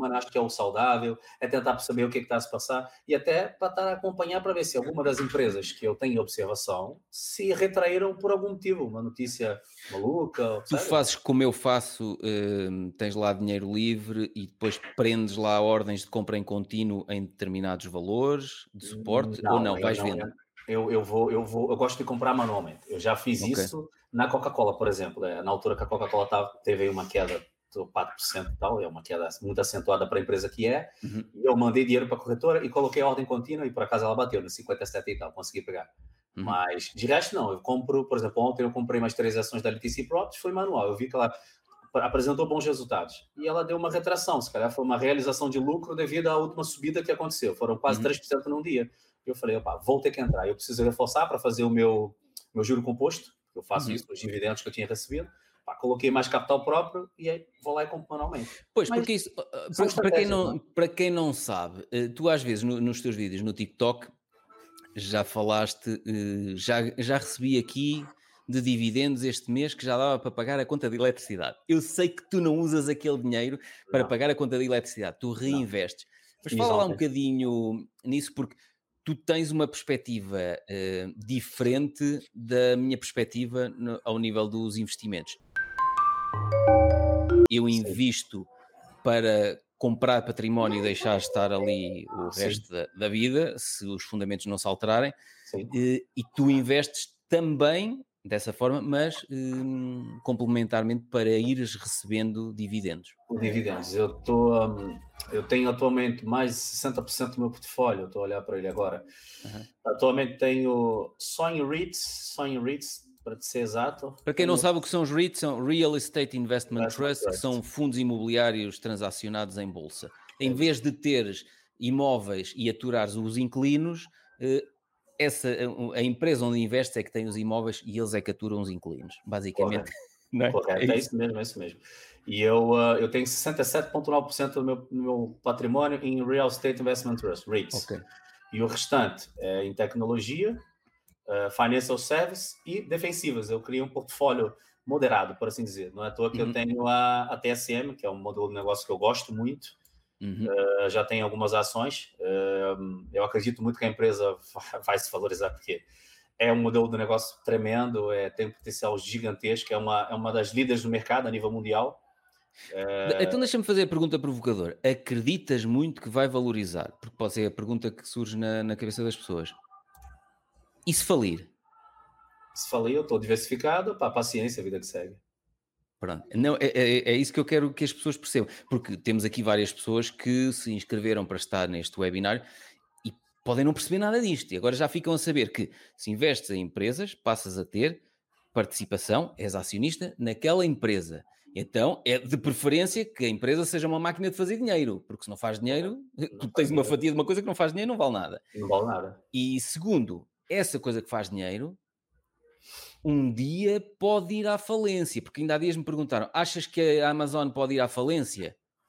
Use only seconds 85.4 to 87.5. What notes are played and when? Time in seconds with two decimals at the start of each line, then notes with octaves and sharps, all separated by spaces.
85.56 G6
85.78 C6
85.97 D6
86.34 G#2
86.52 C#5
86.68 D#2
86.91 D5
87.30 F4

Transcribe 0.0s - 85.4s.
semana, acho que é o saudável, é tentar saber o que, é que está a se passar e até para estar a acompanhar para ver se alguma das empresas que eu tenho observação se retraíram por algum motivo, uma notícia maluca. Tu fazes como eu faço, uh, tens lá dinheiro livre e depois prendes lá ordens de compra em contínuo em determinados valores de suporte não, ou não? Vais não, vendo? Eu, eu, vou, eu vou, eu gosto de comprar manualmente. Eu já fiz okay. isso na Coca-Cola, por exemplo. É, na altura que a Coca-Cola teve aí uma queda 4% e tal, é uma queda muito acentuada para a empresa que é. Uhum. eu mandei dinheiro para a corretora e coloquei a ordem contínua e por acaso ela bateu no 57 e tal, consegui pegar. Uhum. Mas de resto, não. Eu compro, por exemplo, ontem eu comprei mais três ações da LTC Properties, foi manual. Eu vi que ela apresentou bons resultados. E ela deu uma retração, se calhar foi uma realização de lucro devido à última subida que aconteceu. Foram quase uhum. 3% num dia. Eu falei, opa, vou ter que entrar. Eu preciso reforçar para fazer o meu, meu juro composto, eu faço uhum. isso com os dividendos que eu tinha recebido. Pá, coloquei mais capital próprio e aí vou lá e compro manualmente. Pois, Mas, porque isso, uh, para, para, quem não, é? para quem não sabe, uh, tu às vezes no, nos teus vídeos no TikTok já falaste, já, já recebi aqui de dividendos este mês que já dava para pagar a conta de eletricidade. Eu sei que tu não usas aquele dinheiro para não. pagar a conta de eletricidade, tu reinvestes. Não. Mas fala lá um bocadinho nisso, porque tu tens uma perspectiva uh, diferente da minha perspectiva no, ao nível dos investimentos.